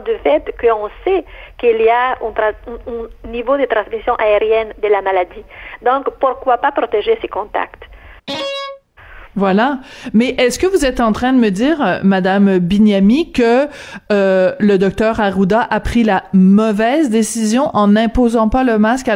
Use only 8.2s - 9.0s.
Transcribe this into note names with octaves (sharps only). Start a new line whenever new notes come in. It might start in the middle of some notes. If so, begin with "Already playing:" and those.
C#4
D#4
C#5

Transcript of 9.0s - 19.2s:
Voilà. Mais est-ce que vous êtes en train de me dire, euh, Madame Bignami, que euh, le docteur Arruda a pris la mauvaise décision en n'imposant pas le masque à